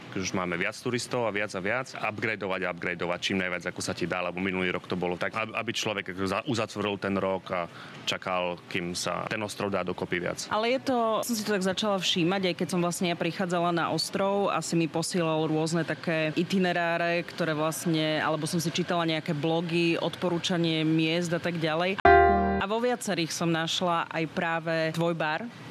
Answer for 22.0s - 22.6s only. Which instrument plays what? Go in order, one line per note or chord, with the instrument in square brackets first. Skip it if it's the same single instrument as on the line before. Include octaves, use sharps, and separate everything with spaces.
[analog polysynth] D#2 [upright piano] F4 G4
[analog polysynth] G3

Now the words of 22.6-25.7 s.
A vo viacerých som našla aj práve tvoj bar,